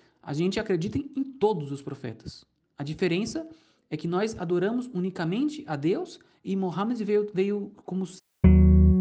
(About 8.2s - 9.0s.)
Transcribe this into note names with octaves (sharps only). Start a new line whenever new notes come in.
D#2 F#3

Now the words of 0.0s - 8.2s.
A gente acredita em todos os profetas. A diferença é que nós adoramos unicamente a Deus e Mohammed veio, veio como,